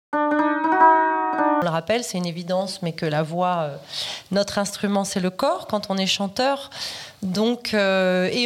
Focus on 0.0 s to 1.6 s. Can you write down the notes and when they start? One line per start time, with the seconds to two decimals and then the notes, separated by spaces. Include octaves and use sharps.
0.13 D4
0.31 D4
0.39 D#4
0.64 D#4
0.72 F#4
0.80 D#4
1.33 D#4
1.38 D4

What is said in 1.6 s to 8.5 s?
le rappelle, c'est une évidence, mais que la voix, euh, notre instrument, c'est le corps quand on est chanteur. Donc, euh, et